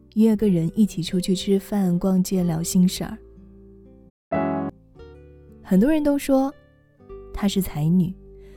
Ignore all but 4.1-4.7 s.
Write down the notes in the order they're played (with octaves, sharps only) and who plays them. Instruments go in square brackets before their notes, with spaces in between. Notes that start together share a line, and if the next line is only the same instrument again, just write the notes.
[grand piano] F#2 E3 G#3 C#4 F#4 [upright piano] E5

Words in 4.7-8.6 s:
很多人都说她是才女，